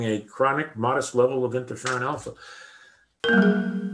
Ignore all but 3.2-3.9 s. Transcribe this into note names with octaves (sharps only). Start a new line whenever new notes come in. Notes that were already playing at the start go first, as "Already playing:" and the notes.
F#3 G3 A#3 G#4 A#4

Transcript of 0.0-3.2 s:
a chronic, modest level of interferon alpha.